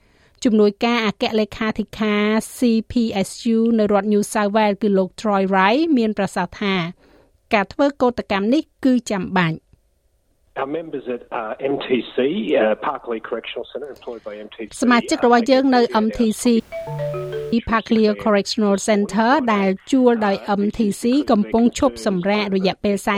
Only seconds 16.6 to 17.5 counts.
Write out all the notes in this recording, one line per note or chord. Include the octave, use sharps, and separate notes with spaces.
E5
D3
D5
F#4
A4